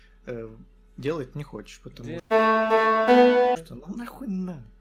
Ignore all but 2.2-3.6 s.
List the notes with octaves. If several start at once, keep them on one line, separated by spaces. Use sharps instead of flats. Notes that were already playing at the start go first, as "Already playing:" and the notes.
A3
A3
B3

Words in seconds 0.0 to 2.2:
э, делать не хочешь, потому да.